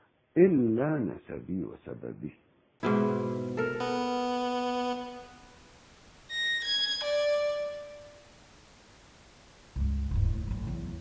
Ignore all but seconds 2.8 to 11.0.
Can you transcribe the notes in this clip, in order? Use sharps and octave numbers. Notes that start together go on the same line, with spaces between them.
G#2 B2 E4
A4 A#4
B3
A#6
G#6
D5
C#2 G2
D1 G2
A2
A1 F#3
E2 F#3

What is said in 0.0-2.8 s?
إلا نسبي وسببي.